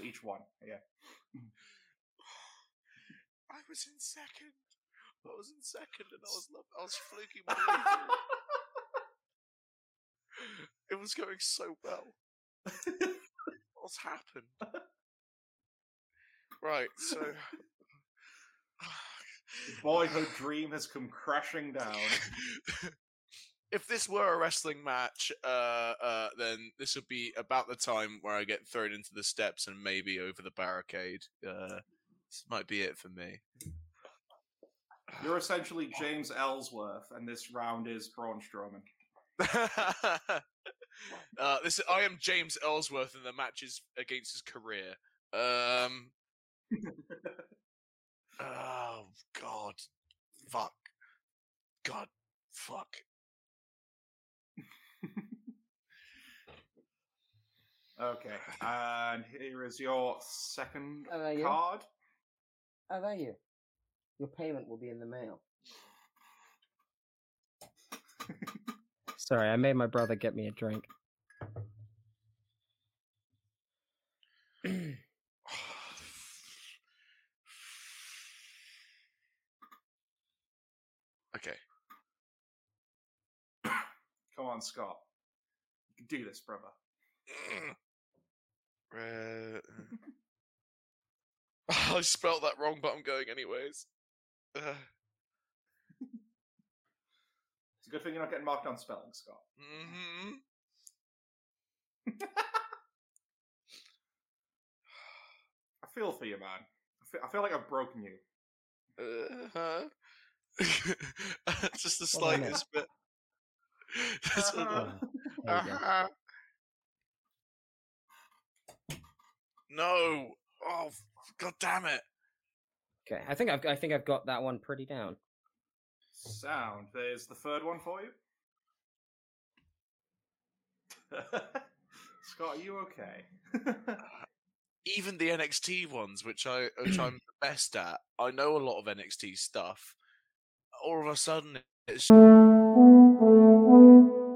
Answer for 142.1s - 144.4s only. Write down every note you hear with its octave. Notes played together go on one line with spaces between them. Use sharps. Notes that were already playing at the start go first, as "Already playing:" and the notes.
Already playing: A3
B3
A3
B3